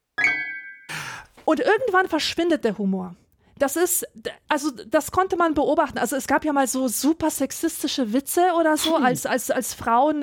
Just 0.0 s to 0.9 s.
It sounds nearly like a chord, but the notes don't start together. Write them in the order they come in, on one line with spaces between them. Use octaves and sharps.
G#6 B6 C#7 G6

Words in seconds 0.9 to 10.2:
Und irgendwann verschwindet der Humor. Das ist, also das konnte man beobachten. Also es gab ja mal so super sexistische Witze oder so, als, als, als Frauen.